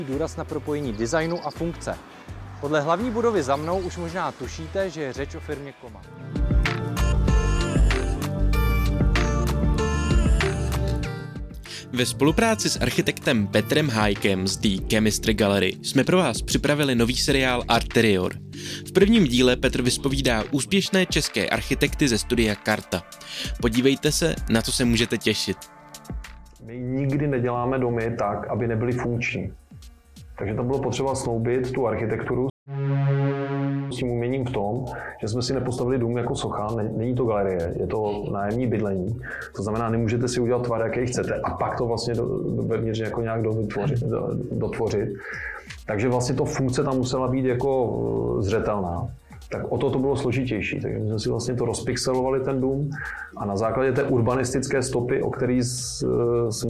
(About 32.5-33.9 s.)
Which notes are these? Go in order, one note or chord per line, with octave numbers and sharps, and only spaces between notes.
C#3